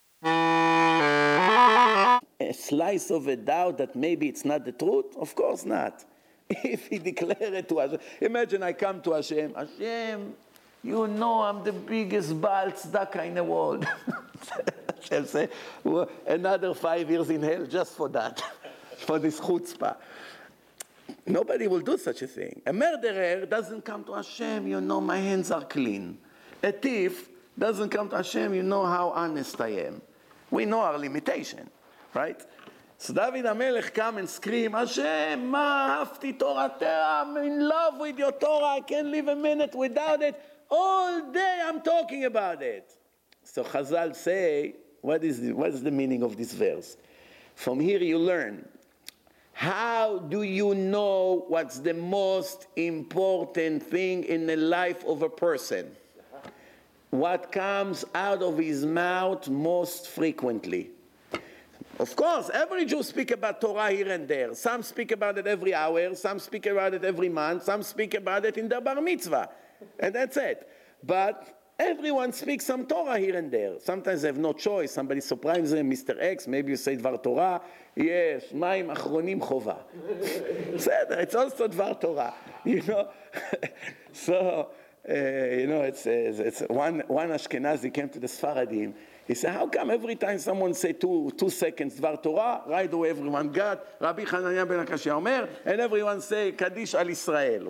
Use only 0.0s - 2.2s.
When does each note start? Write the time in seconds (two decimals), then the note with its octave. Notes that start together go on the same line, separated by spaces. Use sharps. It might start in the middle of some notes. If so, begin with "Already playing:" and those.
0.25 E3
1.00 D3
1.38 F#3
1.48 A3
1.56 B3
1.67 A3
1.76 B3
1.85 A3
1.95 G3
2.05 B3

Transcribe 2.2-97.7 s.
a slice of a doubt that maybe it's not the truth? Of course not. If he declared it to Hashem, imagine I come to Hashem, Hashem, you know I'm the biggest Baal tzedakah in the world. Hashem say, "Well, another five years in hell just for that, for this chutzpah. Nobody will do such a thing. A murderer doesn't come to Hashem, you know my hands are clean. A thief doesn't come to Hashem, you know how honest I am. We know our limitation, right? So David HaMelech come and scream, Hashem, ma Torah, I'm in love with your Torah, I can't live a minute without it. All day I'm talking about it. So Chazal say, what is the, what is the meaning of this verse? From here you learn, how do you know what's the most important thing in the life of a person? What comes out of his mouth most frequently? Of course, every Jew speak about Torah here and there. Some speak about it every hour, some speak about it every month, some speak about it in their bar mitzvah. And that's it. But everyone speaks some Torah here and there. Sometimes they have no choice. Somebody surprises them, Mr. X, maybe you say דבר תורה. Yes, מים אחרונים חובה. בסדר, it's also דבר תורה. You know? so, uh, you know, it's, it's, one, one Ashkenazi came to the Sfaradim. He said, how come every time someone say two, two seconds Dvar Torah, right away everyone got Rabbi Hananiah ben Akashi Omer, and everyone say Kaddish al Israel.